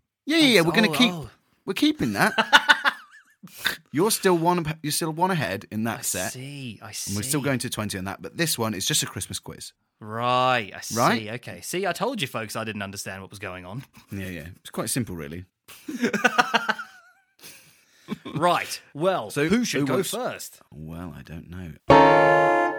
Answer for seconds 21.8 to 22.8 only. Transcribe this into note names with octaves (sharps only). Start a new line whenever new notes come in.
D#3 C#4 D#4 F4 A4 C#5